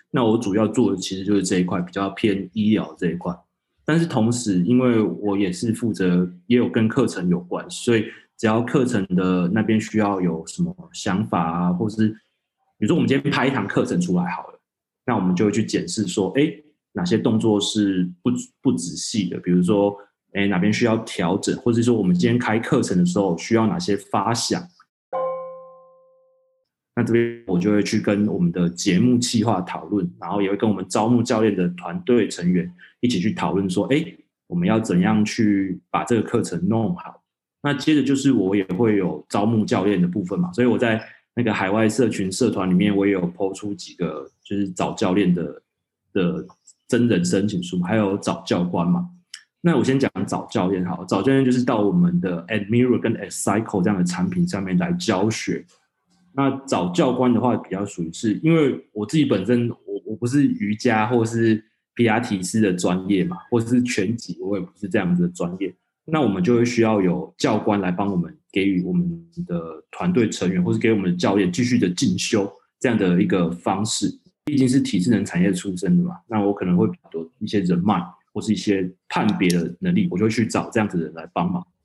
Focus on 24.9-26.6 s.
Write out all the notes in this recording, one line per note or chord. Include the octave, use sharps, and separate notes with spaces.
C5 F#5 G5 C6